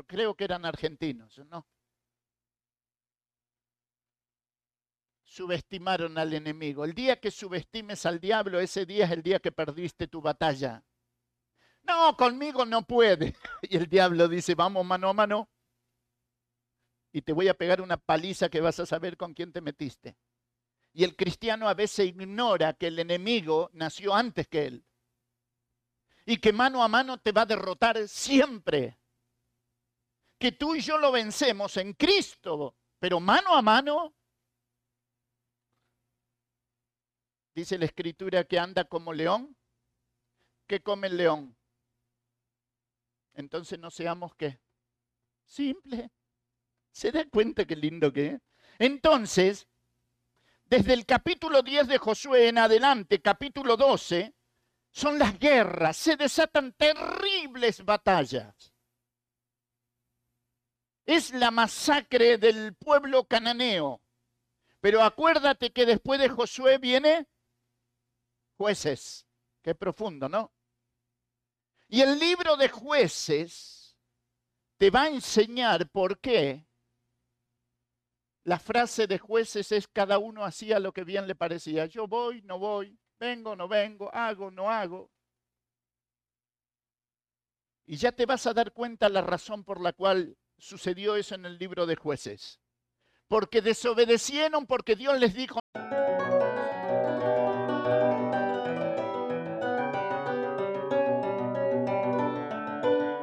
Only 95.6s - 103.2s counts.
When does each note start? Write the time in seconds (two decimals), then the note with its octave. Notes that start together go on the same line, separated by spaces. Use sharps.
95.75 A3 F#5
95.91 C#4
95.98 F#5
96.07 F#3
96.19 C#5
96.24 B2
96.31 C#5
96.40 A3 B4
96.56 C#4
96.72 F#3
96.83 G4
96.88 B2
97.04 D4 E4
97.17 F#4
97.20 B2
97.26 G4
97.36 G3
97.47 G4
97.53 B2
97.68 D4 F#4
97.85 B2
97.91 G4
98.01 G3
98.11 A4
98.17 B2
98.32 G3 G5
98.49 B3 F#5
98.65 E3 E5
98.76 A2 D5
98.97 G3 E5
99.14 B3
99.30 E3
99.46 A2
99.61 B3 F#5
99.77 C#3 G5
99.93 G3 F#5
100.10 C#3 F#5
100.26 B3 G4
100.43 C#3
100.58 G3
100.74 C#3
100.91 C#4
101.06 B2
101.23 G3
101.38 B2
101.55 C#4
101.71 B2
101.87 G3
102.03 B2
102.13 B4
102.18 D4 A4
102.36 D3
102.51 A3
102.67 D3
102.83 D4 B4
103.00 D3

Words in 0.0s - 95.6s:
Creo que eran argentinos, ¿no? Subestimaron al enemigo. El día que subestimes al diablo, ese día es el día que perdiste tu batalla. No, conmigo no puede. Y el diablo dice, vamos mano a mano. Y te voy a pegar una paliza que vas a saber con quién te metiste. Y el cristiano a veces ignora que el enemigo nació antes que él. Y que mano a mano te va a derrotar siempre. Que tú y yo lo vencemos en Cristo. Pero mano a mano, dice la escritura que anda como león. ¿Qué come el león? entonces no seamos qué? Simple. ¿Se da cuenta qué lindo que es? Entonces, desde el capítulo 10 de Josué en adelante, capítulo 12, son las guerras, se desatan terribles batallas. Es la masacre del pueblo cananeo. Pero acuérdate que después de Josué viene jueces. Qué profundo, ¿no? Y el libro de jueces te va a enseñar por qué la frase de jueces es cada uno hacía lo que bien le parecía. Yo voy, no voy, vengo, no vengo, hago, no hago. Y ya te vas a dar cuenta la razón por la cual sucedió eso en el libro de jueces. Porque desobedecieron, porque Dios les dijo,